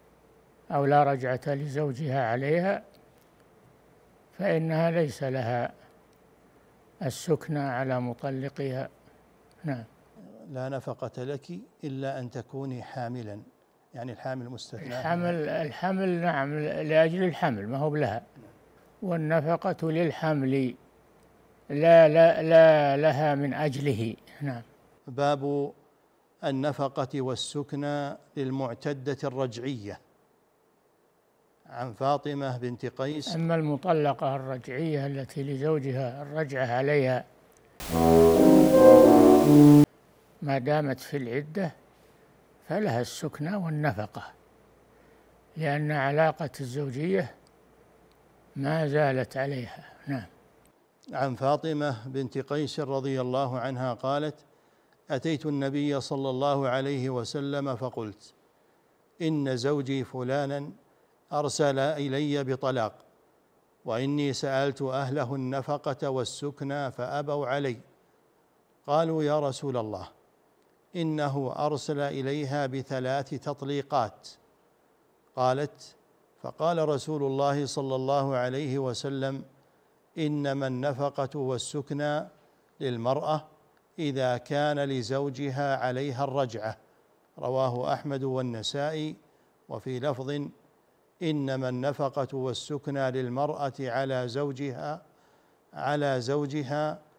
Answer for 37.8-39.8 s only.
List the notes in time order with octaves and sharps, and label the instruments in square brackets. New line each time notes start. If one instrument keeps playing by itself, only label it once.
[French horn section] E2
D#3 F#3 G3 C4 D#4
D#2 B2 D#3 C5
A#2 D4 E4 F#4
D3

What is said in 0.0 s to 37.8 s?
أو لا رجعة لزوجها عليها فإنها ليس لها السكنى على مطلقها. نعم. لا نفقة لك إلا أن تكوني حاملا يعني الحامل مستثنى. الحمل الحمل نعم لأجل الحمل ما هو لها والنفقة للحمل لا لا لا لها من أجله. نعم. باب النفقة والسكنى للمعتدة الرجعية. عن فاطمة بنت قيس. أما المطلقة الرجعية التي لزوجها الرجعة عليها